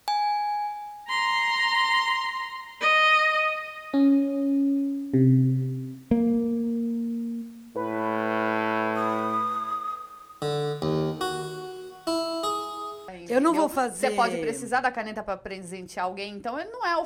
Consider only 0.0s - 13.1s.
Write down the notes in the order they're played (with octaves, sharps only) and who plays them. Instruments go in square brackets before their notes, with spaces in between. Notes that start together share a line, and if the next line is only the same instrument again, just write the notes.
[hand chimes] G#5
[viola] A#5 C6
D#5
[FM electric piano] C#4
C3
[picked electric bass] A#3
[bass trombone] A2 [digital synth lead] B4
[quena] D#6
[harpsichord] D3
D#2
F#4
E4
G#4